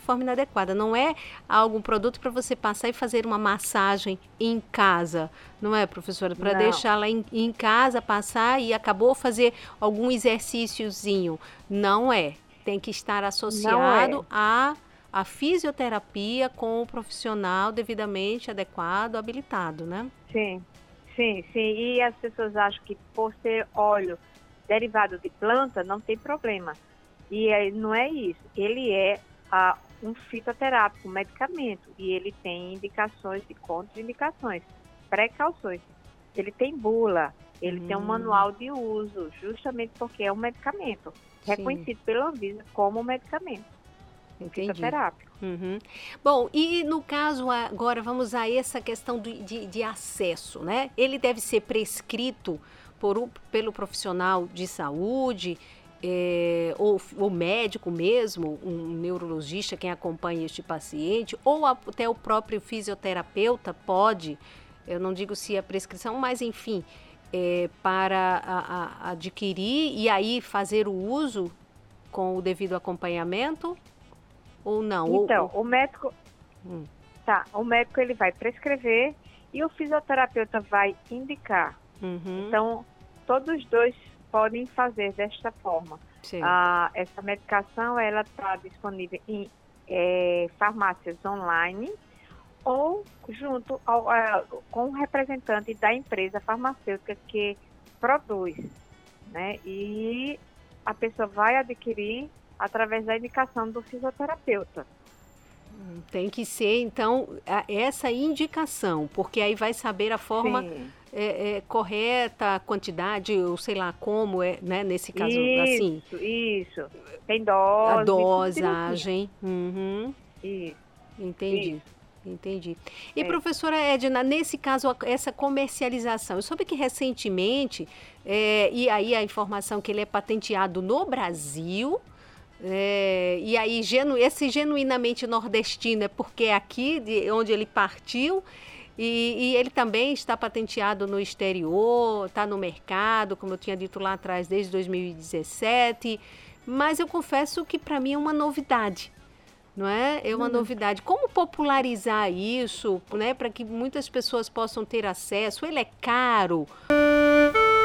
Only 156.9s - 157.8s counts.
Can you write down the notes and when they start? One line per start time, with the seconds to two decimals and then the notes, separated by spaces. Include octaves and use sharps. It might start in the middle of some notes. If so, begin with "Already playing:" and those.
Already playing: D4
157.55 A4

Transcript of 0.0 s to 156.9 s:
forma inadequada. Não é algum produto para você passar e fazer uma massagem em casa, não é, professora? Para deixar lá em, em casa, passar e acabou fazer algum exercíciozinho. Não é tem que estar associado é. a a fisioterapia com o profissional devidamente adequado, habilitado, né? Sim, sim, sim. E as pessoas acham que por ser óleo derivado de planta não tem problema. E é, não é isso. Ele é ah, um fitoterápico, um medicamento. E ele tem indicações e contraindicações, precauções. Ele tem bula, ele hum. tem um hum. manual de uso, justamente porque é um medicamento reconhecido pela Anvisa como medicamento. Entendi. Uhum. Bom, e no caso agora vamos a essa questão de, de, de acesso, né? Ele deve ser prescrito por, pelo profissional de saúde, é, ou o médico mesmo, um neurologista, quem acompanha este paciente, ou até o próprio fisioterapeuta pode, eu não digo se a prescrição, mas enfim, é, para a, a adquirir e aí fazer o uso com o devido acompanhamento ou não? Então, ou, o médico, hum. tá, o médico ele vai prescrever e o fisioterapeuta vai indicar. Uhum. Então, todos os dois podem fazer desta forma. Ah, essa medicação ela está disponível em é, farmácias online ou junto ao, com o representante da empresa farmacêutica que produz, né? E a pessoa vai adquirir através da indicação do fisioterapeuta. Tem que ser, então, essa indicação, porque aí vai saber a forma é, é, correta, a quantidade, ou sei lá como, é, né? Nesse caso, isso, assim. Isso, isso. Tem dose. A dosagem. Uhum. Isso. Entendi. Isso. Entendi. E é. professora Edna, nesse caso, essa comercialização, eu soube que recentemente, é, e aí a informação que ele é patenteado no Brasil, é, e aí genu, esse genuinamente nordestino é porque é aqui de onde ele partiu, e, e, ele também está patenteado no exterior, está no mercado, como eu tinha dito lá atrás, desde 2017. Mas eu confesso que para mim é uma novidade não é? É uma hum. novidade. Como popularizar isso, né, para que muitas pessoas possam ter acesso? Ele é caro.